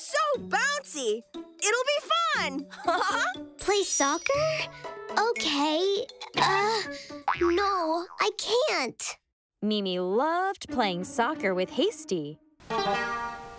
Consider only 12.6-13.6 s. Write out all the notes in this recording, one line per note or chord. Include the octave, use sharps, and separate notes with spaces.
A3
G4
G3
A#3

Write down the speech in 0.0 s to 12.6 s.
so bouncy. It'll be fun. Play soccer? Okay. Uh, no, I can't. Mimi loved playing soccer with Hasty.